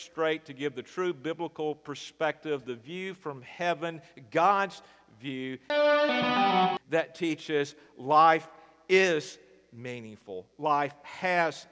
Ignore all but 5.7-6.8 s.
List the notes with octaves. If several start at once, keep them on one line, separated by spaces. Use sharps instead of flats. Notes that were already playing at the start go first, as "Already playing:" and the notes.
Already playing: D4
B3
B3
G3
F#3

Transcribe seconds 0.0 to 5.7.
straight, to give the true biblical perspective, the view from heaven, God's view